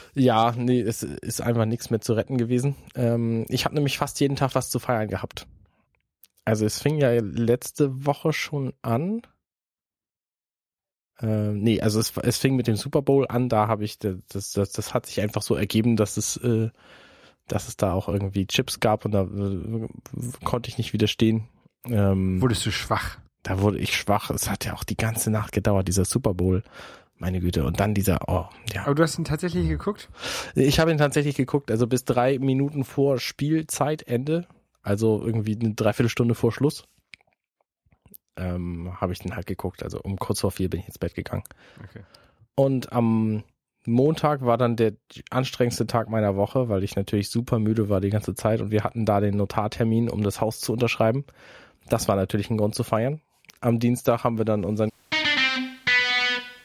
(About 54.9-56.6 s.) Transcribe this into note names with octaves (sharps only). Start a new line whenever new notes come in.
D#4
D4
C4
B3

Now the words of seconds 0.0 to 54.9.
Ja, nee, es ist einfach nichts mehr zu retten gewesen. Ähm, ich habe nämlich fast jeden Tag was zu feiern gehabt. Also es fing ja letzte Woche schon an. Ähm, nee, also es, es fing mit dem Super Bowl an, da habe ich, das, das, das hat sich einfach so ergeben, dass es, äh, dass es da auch irgendwie Chips gab und da äh, konnte ich nicht widerstehen. Ähm, Wurdest du schwach? da wurde ich schwach. Es hat ja auch die ganze Nacht gedauert, dieser Super Bowl. Meine Güte. Und dann dieser, oh, ja. Aber du hast ihn tatsächlich geguckt? Ich habe ihn tatsächlich geguckt, also bis drei Minuten vor Spielzeitende, also irgendwie eine Dreiviertelstunde vor Schluss, ähm, habe ich den halt geguckt. Also um kurz vor vier bin ich ins Bett gegangen. Okay. Und am Montag war dann der anstrengendste Tag meiner Woche, weil ich natürlich super müde war die ganze Zeit und wir hatten da den Notartermin, um das Haus zu unterschreiben. Das war natürlich ein Grund zu feiern. Am Dienstag haben wir dann unseren.